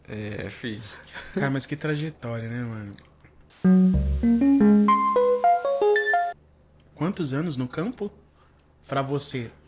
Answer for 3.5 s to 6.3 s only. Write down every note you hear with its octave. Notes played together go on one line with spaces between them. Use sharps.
F#3
C#2
A#3
C#4
G#3
C6
B4
F5
C#5
G#4
A6
F5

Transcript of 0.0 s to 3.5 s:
é, filho. Cara, mas que trajetória, né, mano?